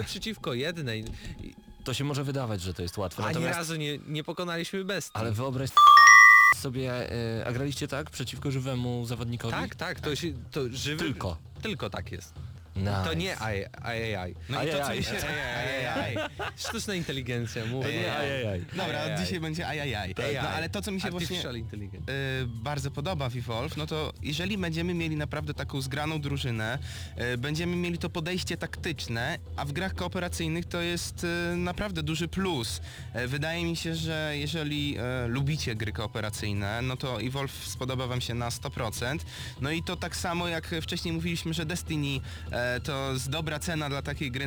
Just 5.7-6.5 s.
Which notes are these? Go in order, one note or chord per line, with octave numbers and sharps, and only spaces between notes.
D6
C#6
A#6
B6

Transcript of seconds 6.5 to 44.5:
sobie, y, a graliście tak przeciwko żywemu zawodnikowi? Tak, tak, to, się, to żywy... Tylko. Tylko tak jest. Nice. To nie AI. AI. No i to, co się... Ajajaj. Sztuczna inteligencja, mówię. Nie, ajajaj. Dobra, dzisiaj będzie ajajaj. AI. No ale to, co mi się właśnie y, bardzo podoba w Evolve, no to jeżeli będziemy mieli naprawdę taką zgraną drużynę, y, będziemy mieli to podejście taktyczne, a w grach kooperacyjnych to jest y, naprawdę duży plus. Y, wydaje mi się, że jeżeli y, lubicie gry kooperacyjne, no to Evolve spodoba wam się na 100%. No i to tak samo jak wcześniej mówiliśmy, że Destiny to jest dobra cena dla takiej gry